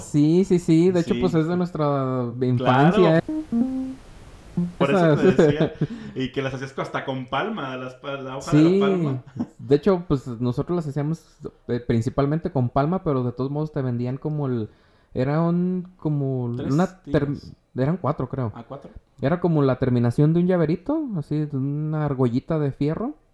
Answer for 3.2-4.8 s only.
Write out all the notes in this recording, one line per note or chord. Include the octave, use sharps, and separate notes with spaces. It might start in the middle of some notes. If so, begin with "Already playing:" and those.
D#4
A#3
C4
F3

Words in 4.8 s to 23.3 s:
por eso te decía. Y que las hacías hasta con palma, las, la hoja de la palma. De hecho, pues nosotros las hacíamos eh, principalmente con palma, pero de todos modos te vendían como el. Era un. como. una. Eran cuatro, creo. Ah, cuatro. Era como la terminación de un llaverito, así, de una argollita de fierro.